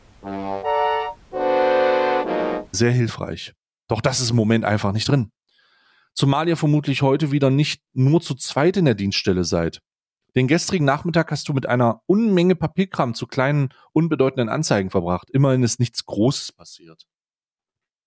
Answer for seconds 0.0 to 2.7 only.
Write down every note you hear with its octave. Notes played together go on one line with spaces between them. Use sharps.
G2
A4 D5 F#5 A#5
D3 B3 D4 F#4 C5
B2 F3 F#3 G#3 A#3 D#4